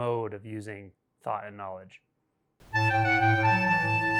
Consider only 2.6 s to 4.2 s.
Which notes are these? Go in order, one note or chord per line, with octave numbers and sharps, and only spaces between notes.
A2 A5
A2 G5
A2 F#5
A2 G5
A2
A5
F#3
E3 A5
A2
A2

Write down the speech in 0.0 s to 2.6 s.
mode of using thought and knowledge.